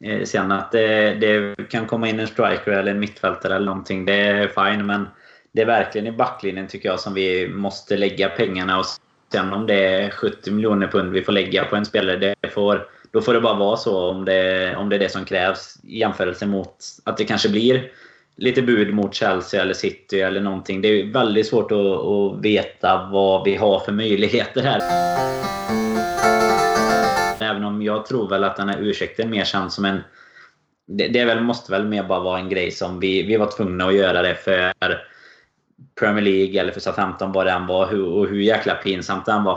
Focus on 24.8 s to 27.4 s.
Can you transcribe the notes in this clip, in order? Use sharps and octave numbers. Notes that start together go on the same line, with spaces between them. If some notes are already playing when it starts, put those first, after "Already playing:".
Already playing: C4 F4
F3
C3
G3
A2
F3
G4
A2 F4 A4
F4 A4
G3
F4 A4
A2 D4 G4
C4 F4
G3 C4
F4 A4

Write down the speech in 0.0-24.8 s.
Eh, sen att det, det, kan komma in en striker eller en mittfältare eller någonting, det är fine. Men det är verkligen i backlinjen tycker jag som vi måste lägga pengarna. Och sen om det är 70 miljoner pund vi får lägga på en spelare, det får, då får det bara vara så om det, om det är det som krävs i jämförelse mot att det kanske blir lite bud mot Chelsea eller City eller någonting. Det är väldigt svårt att, att, veta vad vi har för möjligheter här.